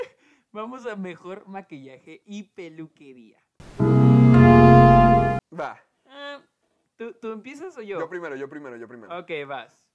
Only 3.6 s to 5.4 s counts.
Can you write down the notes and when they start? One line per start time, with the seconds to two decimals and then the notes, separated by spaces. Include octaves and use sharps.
3.79 C2 C3 A#3 G#4
4.34 F1 F4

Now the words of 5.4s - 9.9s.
Va. Ah, ¿tú, tú empiezas o yo? Yo primero, yo primero, yo primero. Ok, vas.